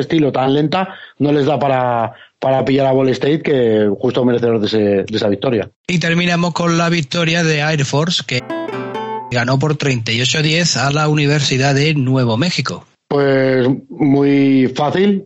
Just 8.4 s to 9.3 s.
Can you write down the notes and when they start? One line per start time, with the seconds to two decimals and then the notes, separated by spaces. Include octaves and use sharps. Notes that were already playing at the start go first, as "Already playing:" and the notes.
Already playing: B2 A3 C4
8.50 E4
8.68 A4
8.72 B2 G3 A3 C4 G4
8.94 A3 A4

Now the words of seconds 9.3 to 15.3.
ganó por 38-10 a la Universidad de Nuevo México. Pues muy fácil